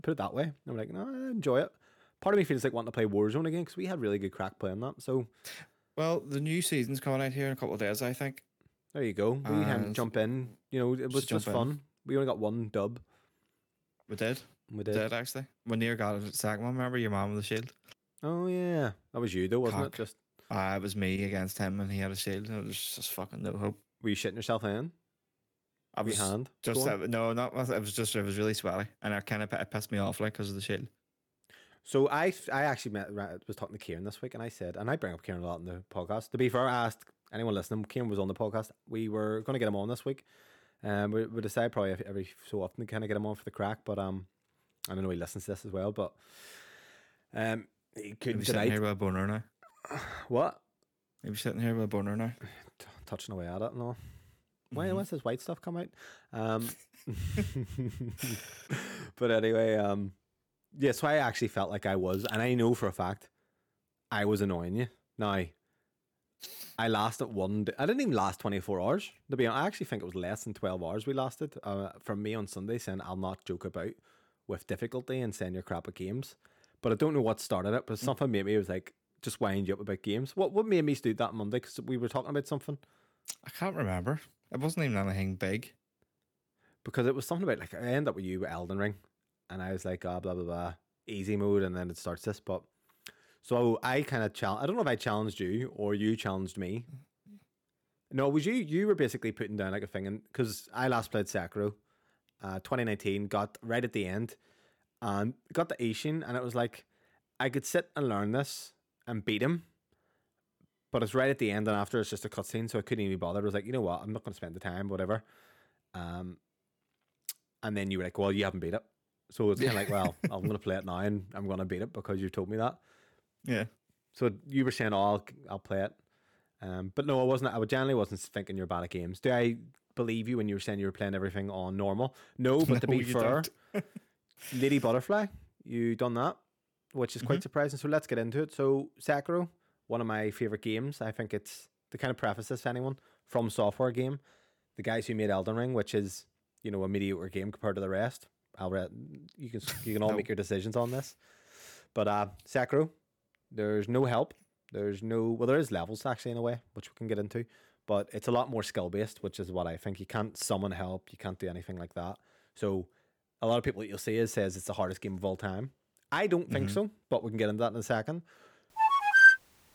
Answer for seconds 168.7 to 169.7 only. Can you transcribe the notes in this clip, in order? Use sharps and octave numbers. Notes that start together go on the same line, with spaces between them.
A5
C#6
G#5
G6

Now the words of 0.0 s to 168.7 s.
Put it that way. I'm like, no, I enjoy it. Part of me feels like wanting to play Warzone again because we had really good crack playing that. So Well, the new season's coming out here in a couple of days, I think. There you go. We can jump in. You know, it was just just jump in. fun. We only got one dub. We did. We Did, did. actually. When Near got it second one, remember your mom with the shield? Oh yeah, that was you though, wasn't Cock. it? Just Uh, it was me against him and he had a shield. and It was just fucking no hope. Were you shitting yourself in? I Your was hand? just going? no, not it was just it was really sweaty and it kind of it pissed me off like because of the shit. So I I actually met was talking to Kieran this week, and I said, and I bring up Kieran a lot in the podcast. To be fair, I asked anyone listening. Kieran was on the podcast. We were going to get him on this week. Um, we, we decide probably every- so often to kind of get him on for the crack, but um, I don't know he listens to this as well, but um, he couldn't sitting here with a boner now. What? Maybe sitting here with a boner now. Touching away at it and all. Why Mhm. when's this white stuff come out? Um, but anyway, um, yeah, so I actually felt like I was, and I know for a fact I was annoying you. Now, I lasted one. Day, I didn't even last twenty four hours. To be honest, I actually think it was less than twelve hours we lasted. Uh, from me on Sunday saying I'll not joke about with difficulty and saying you're crap at games. But I don't know what started it. But something made me it was like just wind you up about games. What what made me do that Monday? Because we were talking about something. I can't remember. It wasn't even anything big. because it was something about like I end up with you with Elden Ring, and I was like, ah, blah blah blah, easy mode, and then it starts this. But so I kind of challenge. I don't know if I challenged you or you challenged me. No, it was you. You were basically putting down like a thing, and because I last played Sekiro, uh, 2019, got right at the end, and got the Isshin, and it was like I could sit and learn this and beat him. But it's right at the end, and after it's just a cutscene, so I couldn't even be bothered. I was like, you know what, I'm not going to spend the time, whatever. Um, and then you were like, well, you haven't beat it. So it's kind of like, well, I'm going to play it now and I'm going to beat it because you told me that. Yeah. So you were saying, oh, I'll, I'll play it. Um, but no, I wasn't. I generally wasn't thinking you're bad at games. Do I believe you when you were saying you were playing everything on normal? No, but to No, be fair. Lady Butterfly, you done that, which is quite surprising. So let's get into it. So Sekiro, one of my favorite games. I think it's to kind of preface this to anyone FromSoftware game, the guys who made Elden Ring, which is you know a mediocre game compared to the rest. I'll re- you can you can all No. make your decisions on this. But uh Sekiro, there's no help. There's no well, there is levels actually in a way, which we can get into, but it's a lot more skill based, which is what I think. You can't summon help, you can't do anything like that. So a lot of people that you'll see is says it's the hardest game of all time. I don't think so, but we can get into that in a second.